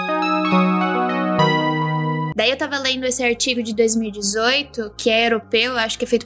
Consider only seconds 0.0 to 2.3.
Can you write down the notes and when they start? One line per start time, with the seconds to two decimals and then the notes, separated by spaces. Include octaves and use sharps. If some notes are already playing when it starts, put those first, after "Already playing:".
Already playing: F#3 G#5 D#6
0.08 D#4
0.22 E6
0.45 C#6
0.51 F#3 D#6
0.81 F#5
0.95 B3
1.09 D#5
1.39 D#3 B5
1.82 D#3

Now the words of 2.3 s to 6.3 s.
Daí eu tava lendo esse artigo de 2018, que é europeu, acho que é feito